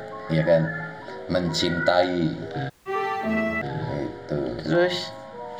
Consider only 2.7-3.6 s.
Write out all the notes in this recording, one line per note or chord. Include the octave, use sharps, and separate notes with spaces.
G4 A4
E2 A3 E5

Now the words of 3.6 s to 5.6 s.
itu Terus?